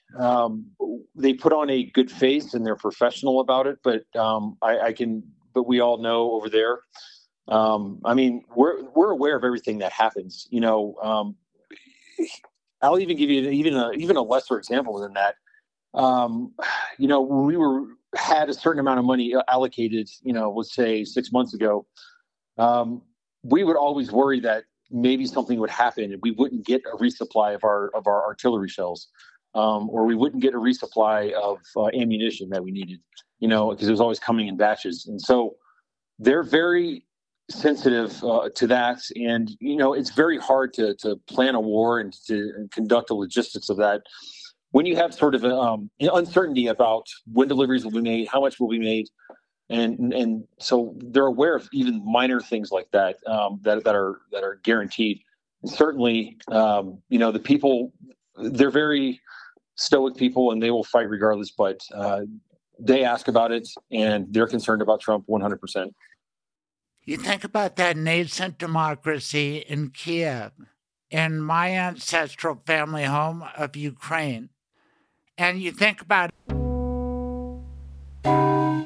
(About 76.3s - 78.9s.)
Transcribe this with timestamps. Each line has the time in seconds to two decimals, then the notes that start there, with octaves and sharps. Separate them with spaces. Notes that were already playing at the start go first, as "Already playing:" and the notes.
76.49 C#2 B3
78.25 C#3 D#4 G4 D#5 F#5 B5